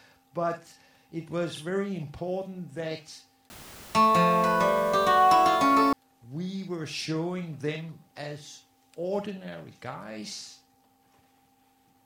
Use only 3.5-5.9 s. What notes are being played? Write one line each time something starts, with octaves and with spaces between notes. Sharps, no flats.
A3
F3
B4
G3
G4
F#4
E4
F4
C#4
A4